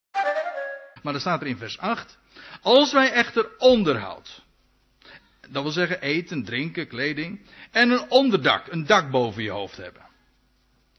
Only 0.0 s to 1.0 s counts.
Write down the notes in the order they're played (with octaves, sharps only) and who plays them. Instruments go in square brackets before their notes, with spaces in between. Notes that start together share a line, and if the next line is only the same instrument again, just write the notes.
[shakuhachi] G5
D5
D#5
F5
C#5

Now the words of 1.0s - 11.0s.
Maar dan staat er in vers 8. Als wij echter onderhoud dat wil zeggen eten, drinken, kleding. En een onderdak, een dak boven je hoofd hebben.